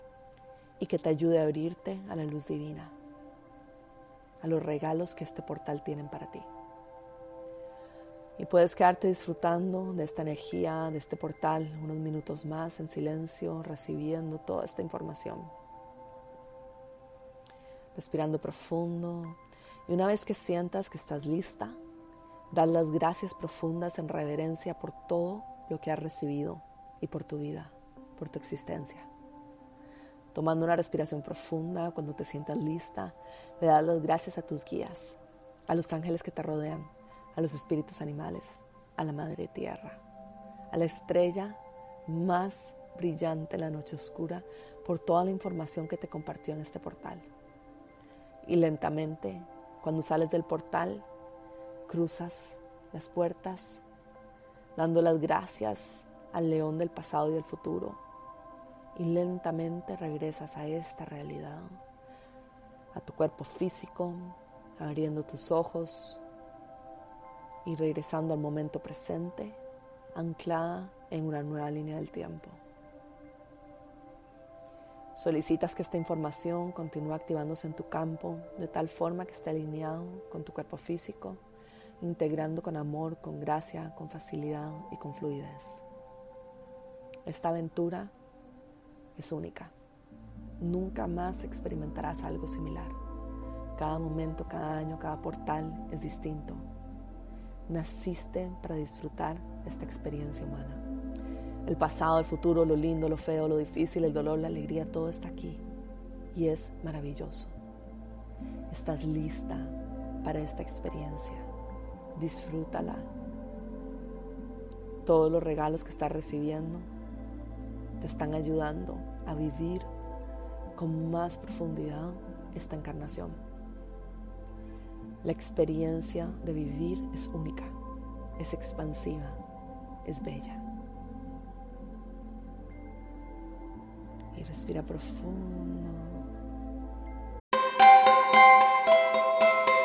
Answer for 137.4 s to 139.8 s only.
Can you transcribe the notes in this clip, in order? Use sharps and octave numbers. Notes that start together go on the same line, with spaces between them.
C5
G5 C6
C5
G5 C6
C5
E5 C6
C5
E5 C6
C5